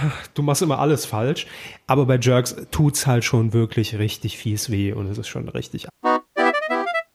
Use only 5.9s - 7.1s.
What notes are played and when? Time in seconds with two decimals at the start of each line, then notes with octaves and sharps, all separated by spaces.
6.04 B3 D#4 F#4
6.37 B3 E4 G4 D5
6.45 E5
6.53 D5
6.62 D#5
6.70 B3 E4 G4 E5
6.86 F5
6.94 E5